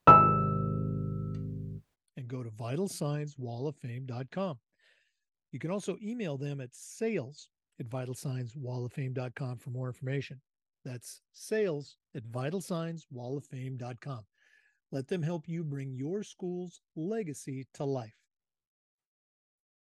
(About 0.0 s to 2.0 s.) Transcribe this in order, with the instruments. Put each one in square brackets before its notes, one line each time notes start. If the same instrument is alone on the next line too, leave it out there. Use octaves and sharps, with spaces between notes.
[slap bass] G#1 C3 [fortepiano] E6